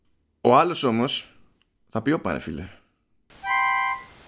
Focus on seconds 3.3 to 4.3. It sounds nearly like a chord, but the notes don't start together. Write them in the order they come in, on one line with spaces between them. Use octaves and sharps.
G5 B5 C6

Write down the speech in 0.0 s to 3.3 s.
Ο άλλος όμως θα πει: Ωπα, ρε φίλε.